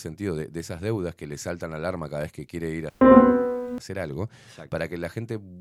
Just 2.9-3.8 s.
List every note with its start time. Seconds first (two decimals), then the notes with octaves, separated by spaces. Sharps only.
3.01 C4
3.11 B3